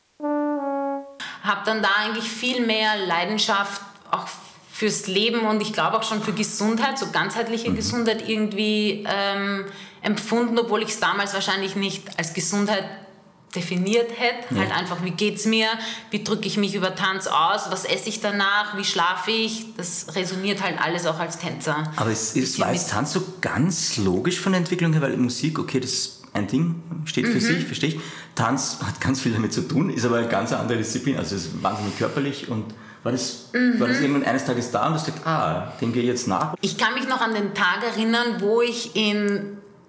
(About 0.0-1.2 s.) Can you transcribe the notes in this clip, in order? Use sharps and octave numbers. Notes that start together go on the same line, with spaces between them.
D4
C#4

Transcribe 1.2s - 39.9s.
habe dann da eigentlich viel mehr Leidenschaft auch fürs Leben und ich glaube auch schon für Gesundheit, so ganzheitliche mhm. Gesundheit irgendwie ähm, empfunden, obwohl ich es damals wahrscheinlich nicht als Gesundheit definiert hätte. Ja. Halt einfach, wie geht es mir, wie drücke ich mich über Tanz aus, was esse ich danach, wie schlafe ich. Das resoniert halt alles auch als Tänzer. Aber es, es war jetzt Tanz so ganz logisch von der Entwicklung her, weil Musik, okay, das ist ein Ding, steht für mhm. sich, verstehe ich. Tanz hat ganz viel damit zu tun, ist aber eine ganz andere Disziplin, also es ist wahnsinnig körperlich und war das, mhm. war das irgendwann eines Tages da und du hast gesagt, ah, dem gehe ich jetzt nach? Ich kann mich noch an den Tag erinnern, wo ich in,